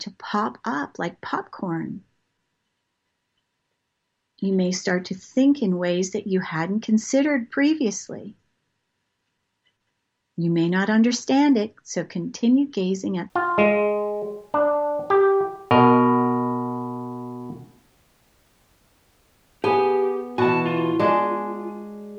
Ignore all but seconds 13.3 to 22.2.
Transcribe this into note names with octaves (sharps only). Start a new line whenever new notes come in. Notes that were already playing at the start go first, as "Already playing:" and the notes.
F4
G#3
D4
G4
B2 A#4 D#5
B3 G4 G#4 G#5
B2 E3 F#4 G#5 A5
F4
G#3 D4 G#5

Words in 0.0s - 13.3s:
to pop up like popcorn. You may start to think in ways that you hadn't considered previously. You may not understand it, so continue gazing at